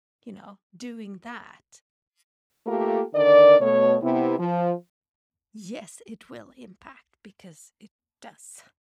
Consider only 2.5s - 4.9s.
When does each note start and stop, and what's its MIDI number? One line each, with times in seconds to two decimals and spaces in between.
2.67 3.02 57
2.67 3.02 58
2.67 3.02 65
2.67 3.02 67
2.67 3.02 69
2.67 3.02 70
3.14 3.56 50
3.14 3.56 51
3.14 3.56 70
3.14 3.56 74
3.60 3.96 47
3.60 3.96 57
3.60 3.96 73
4.02 4.35 48
4.02 4.35 59
4.02 4.35 64
4.39 4.71 53